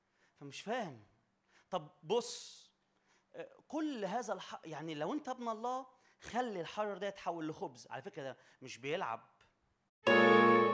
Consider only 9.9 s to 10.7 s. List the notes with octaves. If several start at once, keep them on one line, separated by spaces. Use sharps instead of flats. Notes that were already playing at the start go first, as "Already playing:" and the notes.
A#2 G#3 A4 C#5 C#6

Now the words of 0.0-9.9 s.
فمش فاهم. طب بص كل هذا الح... يعني لو انت ابن الله خلي الحجر ده يتحول لخبز. على فكرة ده مش بيلعب.